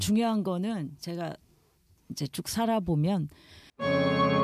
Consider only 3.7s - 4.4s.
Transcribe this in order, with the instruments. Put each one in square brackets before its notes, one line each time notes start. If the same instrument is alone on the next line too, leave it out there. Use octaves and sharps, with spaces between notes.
[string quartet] F2 C#3 G#3 C#5 C#6